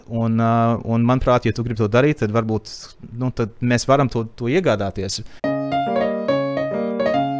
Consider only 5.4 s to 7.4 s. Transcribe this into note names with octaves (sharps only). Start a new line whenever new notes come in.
C#3 D#5
F5
G3 A#3
C#5
D#5
C#3 C#5
D#5
G3 A#3
C#5
D#5
C#3 F5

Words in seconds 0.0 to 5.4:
Un, uh, un, manuprāt, ja tu gribi to darīt, tad varbūt nu, tad mēs varam to, to iegādāties.